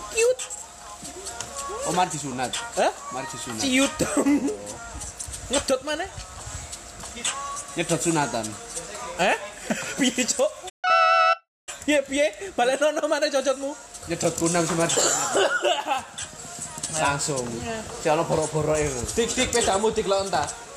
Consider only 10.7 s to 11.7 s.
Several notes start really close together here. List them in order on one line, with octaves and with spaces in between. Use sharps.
F#5 E6 E5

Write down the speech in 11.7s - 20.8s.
Piye piye? Balenono mana cocokmu? Nyedot kunang sih mari. Langsung. Si ono borok-borok itu. Dik dik pedamu dik lo entah.